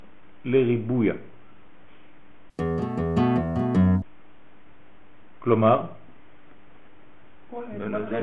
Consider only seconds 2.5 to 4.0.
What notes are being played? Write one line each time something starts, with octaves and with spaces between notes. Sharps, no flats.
E2
B2 A3
E2
B2 A3
E2
B2 A3
F#2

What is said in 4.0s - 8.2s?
כלומר, כל לא, אלה לא, זה בתורה. לרבות משהו.